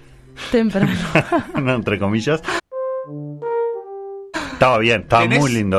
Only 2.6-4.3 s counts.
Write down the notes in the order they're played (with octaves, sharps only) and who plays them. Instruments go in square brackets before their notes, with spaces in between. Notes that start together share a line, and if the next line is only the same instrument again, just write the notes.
[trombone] C5
D3
A#4
G4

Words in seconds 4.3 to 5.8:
Estaba bien, estaba muy lindo.